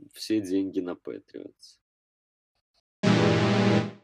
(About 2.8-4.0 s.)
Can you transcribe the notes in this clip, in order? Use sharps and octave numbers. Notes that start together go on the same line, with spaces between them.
G2 A#2 E3 G3 G#3